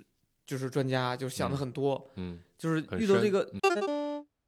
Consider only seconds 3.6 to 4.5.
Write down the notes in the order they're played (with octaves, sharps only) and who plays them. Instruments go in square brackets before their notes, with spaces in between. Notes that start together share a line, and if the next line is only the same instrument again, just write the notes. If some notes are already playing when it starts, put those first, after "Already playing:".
[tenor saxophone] G4
F4
G#3
G4
D4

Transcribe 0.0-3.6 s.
就是专家，就是想的嗯。很多，嗯，就是遇到这个、嗯。